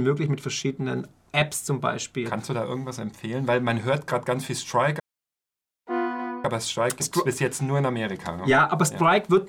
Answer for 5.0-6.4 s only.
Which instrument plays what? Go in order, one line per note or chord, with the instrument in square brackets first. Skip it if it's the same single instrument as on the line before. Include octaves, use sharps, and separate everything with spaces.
[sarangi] B3 [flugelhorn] F4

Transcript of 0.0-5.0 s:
möglich mit verschiedenen Apps zum Beispiel. Kannst du da irgendwas empfehlen? Weil man hört gerade ganz viel Strike,